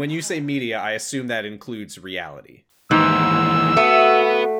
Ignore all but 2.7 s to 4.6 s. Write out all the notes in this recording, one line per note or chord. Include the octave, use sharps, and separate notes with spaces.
D#2 G#2 E3 E6
A3 B3 F#4